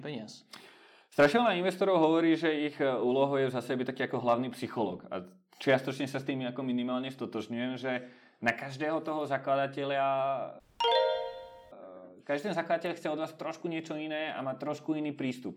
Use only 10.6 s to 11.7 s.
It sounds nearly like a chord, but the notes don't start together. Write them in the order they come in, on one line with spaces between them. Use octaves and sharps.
A#5 A#4 F5 C5 D#5